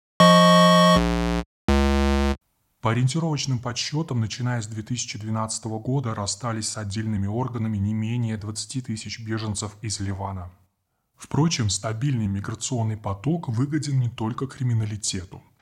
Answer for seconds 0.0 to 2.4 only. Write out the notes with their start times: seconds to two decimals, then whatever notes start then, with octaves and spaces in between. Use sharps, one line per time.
0.20 F3 D#5 C#6
0.96 A#1
1.68 C#2